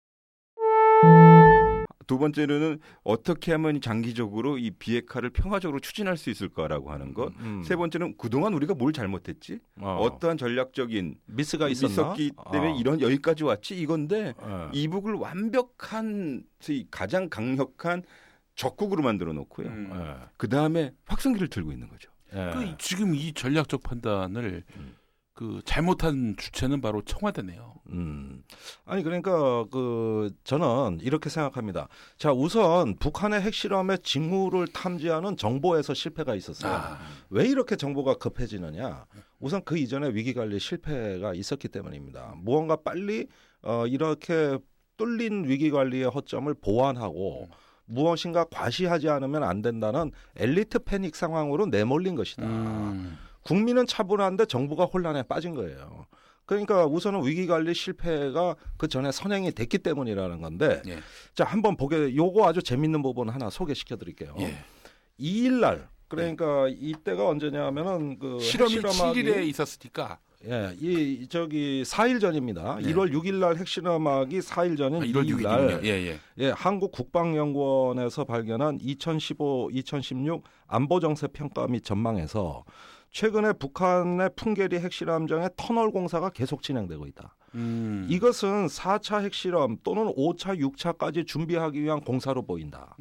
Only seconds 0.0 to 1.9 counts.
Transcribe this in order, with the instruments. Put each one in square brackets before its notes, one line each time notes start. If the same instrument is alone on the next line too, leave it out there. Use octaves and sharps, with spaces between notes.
[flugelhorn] A4
[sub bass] E3
G#1